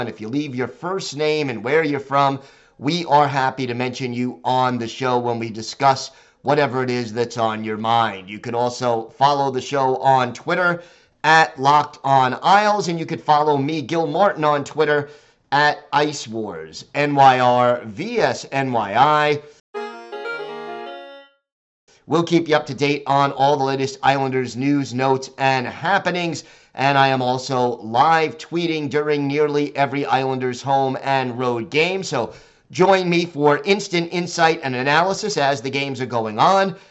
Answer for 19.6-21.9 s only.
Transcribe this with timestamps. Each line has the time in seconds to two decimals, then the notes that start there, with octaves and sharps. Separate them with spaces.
19.73 A#3 G#4
19.92 F4
20.11 C#4 G#4
20.25 D#3 A#4
20.38 G#4
20.48 A#3
20.67 F4
20.86 C#4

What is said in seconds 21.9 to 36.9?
We'll keep you up to date on all the latest Islanders news, notes, and happenings. And I am also live tweeting during nearly every Islanders home and road game. So Join me for instant insight and analysis as the games are going on.